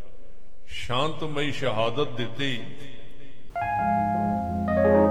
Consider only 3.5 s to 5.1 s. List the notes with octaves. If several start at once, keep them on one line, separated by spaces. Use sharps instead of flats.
F5
G#2 G#5
F3 G#3 F5
G#2
F3 G#3
F2
F3 G#3
F2 D#5
C#5
F3 G#3 G#4
D#4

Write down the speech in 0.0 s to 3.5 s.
ਸ਼ਾਂਤਮਈ ਸ਼ਹਾਦਤ ਦਿੱਤੀ।